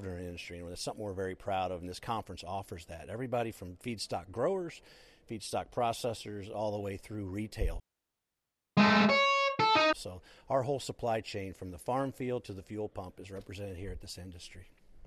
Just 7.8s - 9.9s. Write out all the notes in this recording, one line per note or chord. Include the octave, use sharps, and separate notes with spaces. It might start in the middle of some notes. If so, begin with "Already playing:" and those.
G#3 A3
C#5
A4
D#4